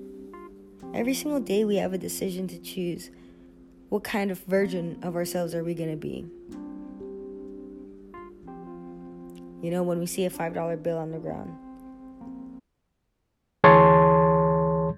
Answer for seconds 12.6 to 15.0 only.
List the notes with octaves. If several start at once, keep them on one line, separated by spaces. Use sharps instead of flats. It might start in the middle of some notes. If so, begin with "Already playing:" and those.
D2 E3 G#4 C#5 A5 C6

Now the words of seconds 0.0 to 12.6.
Every single day, we have a decision to choose what kind of version of ourselves are we going to be. You know, when we see a $5 bill on the ground,